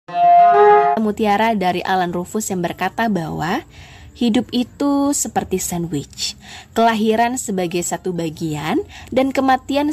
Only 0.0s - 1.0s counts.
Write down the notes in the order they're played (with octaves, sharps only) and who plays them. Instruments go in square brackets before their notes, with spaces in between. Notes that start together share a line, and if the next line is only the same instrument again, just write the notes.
[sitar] F3
F3
G#3
[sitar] G#3 [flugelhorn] G#4
[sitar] F3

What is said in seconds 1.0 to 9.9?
mutiara dari Alan Rufus yang berkata bahwa hidup itu seperti sandwich, kelahiran sebagai satu bagian dan kematian